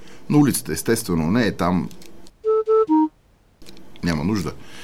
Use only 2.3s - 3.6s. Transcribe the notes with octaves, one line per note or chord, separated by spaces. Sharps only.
A4
A4
D#4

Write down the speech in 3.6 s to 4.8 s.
няма нужда.